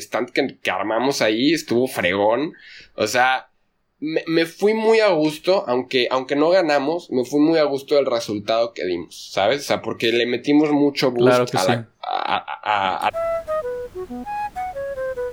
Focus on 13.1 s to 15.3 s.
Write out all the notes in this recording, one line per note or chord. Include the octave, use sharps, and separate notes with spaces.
E5
D#5
B4
F#4
B3
G#5
F#5
C#5
C5
B4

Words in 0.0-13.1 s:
stand que, que armamos ahí estuvo fregón. O sea, me, fui muy a gusto, aunque, aunque no ganamos, me fui muy a gusto del resultado que dimos, ¿sabes? O sea, porque le metimos mucho boost a,